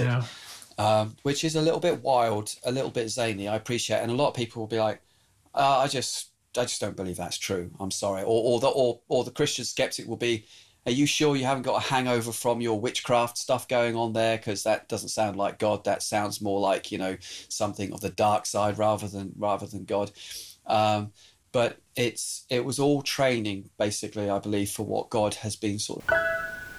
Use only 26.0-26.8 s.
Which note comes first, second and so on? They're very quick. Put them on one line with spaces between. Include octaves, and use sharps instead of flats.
F#6 E5 G#6